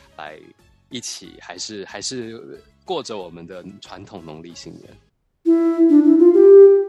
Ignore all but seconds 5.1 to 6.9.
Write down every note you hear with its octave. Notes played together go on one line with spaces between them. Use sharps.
E4
D4
E4
F4
G4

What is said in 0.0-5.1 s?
来一起还是还是过着我们的传统农历新年。